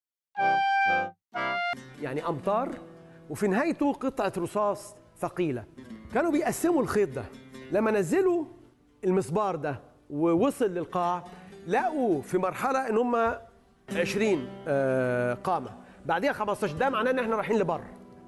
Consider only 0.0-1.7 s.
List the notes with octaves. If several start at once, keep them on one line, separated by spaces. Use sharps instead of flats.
C3 E3 G3 G5
G2 F3 C4
C3 G3 A#3 E4 F5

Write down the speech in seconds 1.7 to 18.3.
يعني أمتار وفي نهايته قطعة رصاص ثقيلة. كانوا بيقسموا الخيط ده. لما نزلوا المسبار ده ووصل للقاع لقوا في مرحلة إن هم 20 آه، قامة. بعديها 15 ده معناه إن إحنا رايحين لبر.